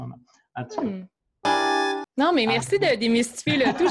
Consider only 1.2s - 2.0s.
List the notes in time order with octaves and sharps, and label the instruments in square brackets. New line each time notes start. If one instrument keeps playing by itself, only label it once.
[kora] D4 [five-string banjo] E4 G#4 A#4 [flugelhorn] G4 [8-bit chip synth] G#5 A6